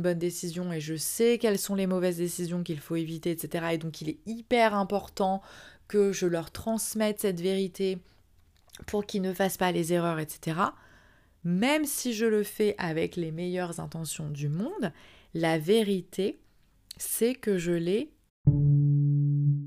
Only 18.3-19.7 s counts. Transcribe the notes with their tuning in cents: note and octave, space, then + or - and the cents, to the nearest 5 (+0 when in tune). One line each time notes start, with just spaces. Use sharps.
D3 -30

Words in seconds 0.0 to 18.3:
bonne décision et je sais quelles sont les mauvaises décisions qu'il faut éviter, etc. Et donc il est hyper important que je leur transmette cette vérité pour qu'ils ne fassent pas les erreurs, etc. Même si je le fais avec les meilleures intentions du monde, la vérité, c'est que je les